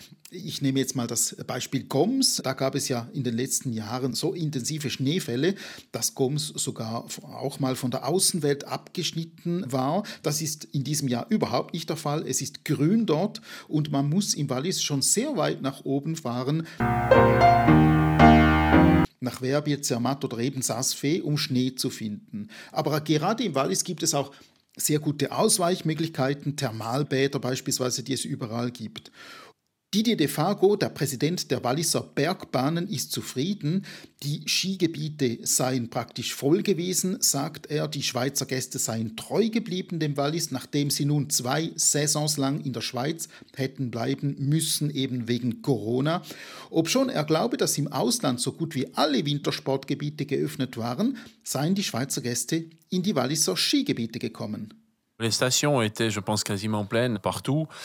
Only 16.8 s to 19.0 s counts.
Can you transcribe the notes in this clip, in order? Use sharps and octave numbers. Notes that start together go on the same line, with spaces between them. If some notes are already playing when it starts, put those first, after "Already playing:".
Already playing: C2 A#2
C5
C2 A#2 A#4
F5
D#2 D#3
D#2 D#3 F5
F2 D#3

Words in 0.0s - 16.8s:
Ich nehme jetzt mal das Beispiel Goms. Da gab es ja in den letzten Jahren so intensive Schneefälle, dass Goms sogar auch mal von der Außenwelt abgeschnitten war. Das ist in diesem Jahr überhaupt nicht der Fall. Es ist grün dort und man muss im Wallis schon sehr weit nach oben fahren,